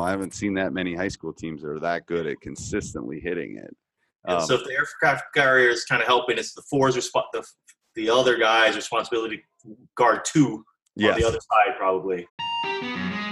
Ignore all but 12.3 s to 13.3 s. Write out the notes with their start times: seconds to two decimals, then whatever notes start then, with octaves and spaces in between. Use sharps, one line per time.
12.40 A#5
12.64 G4
12.82 B3
12.95 F#2
13.11 G#3